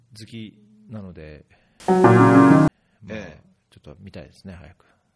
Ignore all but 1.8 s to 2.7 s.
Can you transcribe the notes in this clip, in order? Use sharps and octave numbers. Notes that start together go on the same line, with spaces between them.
F#3
A#2
C#3
C#3
D#3